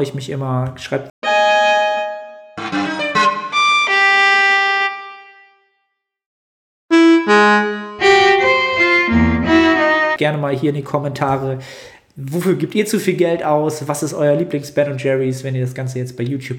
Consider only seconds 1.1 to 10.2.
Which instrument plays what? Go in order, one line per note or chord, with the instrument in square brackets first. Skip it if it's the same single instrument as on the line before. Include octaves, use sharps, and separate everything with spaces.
[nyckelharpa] D#5 G#5
[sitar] G#2
F#2
D#4
D5
G3
[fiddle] D6
G4
[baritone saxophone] E4
G#3
[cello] F#4 G4
C5
F4
E2 A#3
E4 F#4
D#4